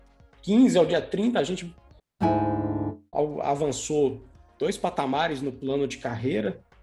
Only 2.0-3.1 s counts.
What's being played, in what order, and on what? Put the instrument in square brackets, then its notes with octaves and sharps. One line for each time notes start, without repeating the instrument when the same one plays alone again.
[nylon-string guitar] D2 G#2 D3 D#4 E4 G#5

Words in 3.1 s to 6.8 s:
avançou dois patamares no plano de carreira.